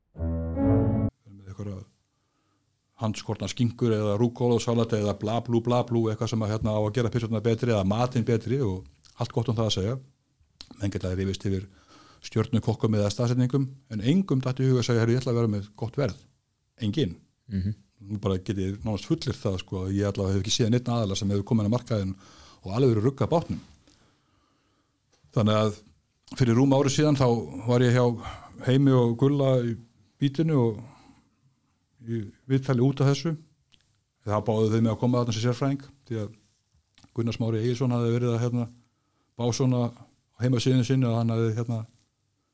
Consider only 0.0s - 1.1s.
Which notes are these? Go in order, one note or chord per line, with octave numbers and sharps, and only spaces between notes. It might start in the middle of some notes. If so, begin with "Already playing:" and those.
E2
G#1 G2 A#2 A3 C#4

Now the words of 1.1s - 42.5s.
með eitthvað handskortna skingur eða rúkólasalat eða bla blú bla blú eitthvað sem að hérna á að gera pissutna betri eða matinn betri og allt gott um það að segja. Menn geta rifist yfir stjórnu kokkum eða staðsetningum en engum dættu huga segja herri ég ætla að vera með gott verð. Engin mm -hmm. Bara getið nánast fullir það sko að ég allavega hef ekki séð neitt aðala sem hefur komin að markaðin og alveg verið rugga bátnum. Þannig að fyrir rúm árið síðan þá var ég hjá heimi og gulla í bítinu og viðtali út af þessu. Það báðu þau með að koma að þessi sérfræðing því að Gunnar Smári Egilson hafi verið að hérna, bá svona heimasíðinu sinni og hann hafi hérna